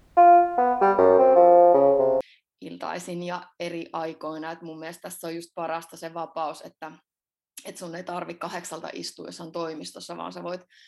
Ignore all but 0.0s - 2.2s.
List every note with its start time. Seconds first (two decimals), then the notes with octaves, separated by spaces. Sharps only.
0.17 F4
0.58 B3
0.81 G3
0.98 F#2
1.18 C4
1.35 F3
1.74 C#3
1.99 C3